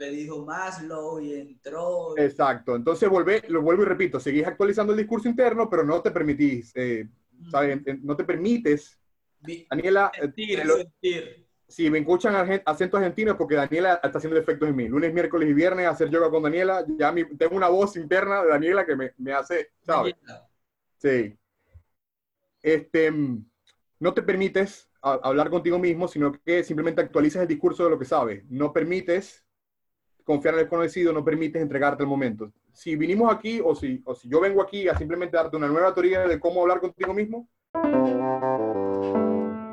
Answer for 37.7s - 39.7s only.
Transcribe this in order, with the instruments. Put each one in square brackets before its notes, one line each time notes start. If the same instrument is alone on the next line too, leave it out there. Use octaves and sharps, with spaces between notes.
[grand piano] E4
D4
[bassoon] C3 [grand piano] C4
[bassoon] B2
C3
C3
A2
G2
[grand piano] A3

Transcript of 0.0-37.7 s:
Le dijo Maslow y entró. Exacto. Entonces volvé, lo vuelvo y repito, seguís actualizando el discurso interno, pero no te permitís, eh, ¿sabes? En- en- No te permites. Daniela, eh, sentir, lo- sentir. si me escuchan acento argentino es porque Daniela está haciendo efectos en mí. Lunes, miércoles y viernes hacer yoga con Daniela, ya mi- tengo una voz interna de Daniela que me, me hace, ¿sabes? Sí. Este, mm, no te permites a- hablar contigo mismo, sino que simplemente actualizas el discurso de lo que sabes. No permites confiar en el conocido, no permites entregarte el momento. Si vinimos aquí, o si, o si yo vengo aquí a simplemente darte una nueva teoría de cómo hablar contigo mismo,